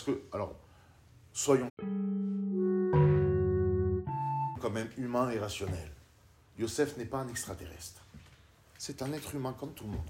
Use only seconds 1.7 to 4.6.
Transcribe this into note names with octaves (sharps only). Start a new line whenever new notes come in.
G3 G#4 A4
F#4
E2 G2 D3 C#5
C#3 E4 A5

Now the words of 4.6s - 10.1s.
quand même humains et rationnels. Yosef n'est pas un extraterrestre. C'est un être humain comme tout le monde,